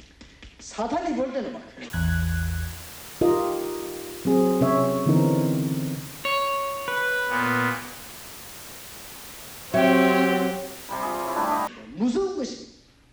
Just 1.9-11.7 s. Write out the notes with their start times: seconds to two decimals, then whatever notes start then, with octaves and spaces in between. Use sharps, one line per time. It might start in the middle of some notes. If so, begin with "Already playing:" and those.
1.93 A1 E2 F#6 G#6
3.21 D#4 F4 G4 A#4 D#5
4.25 F#3 C4 G#4
4.61 C3 C#4 C#5 E5
5.06 D3 E3 B3 C4 D#4 A#4
6.25 C#5
6.88 B4
7.29 A#2 B3
9.74 F#3 C4 G4 C#5 E5 G5
10.89 C3 G3 B5
11.02 F4 G#4
11.24 E4 C#5
11.36 G3 A3 D4 G4
11.50 G4 D#5 F5 F#5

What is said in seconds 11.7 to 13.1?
무서운 것입니다.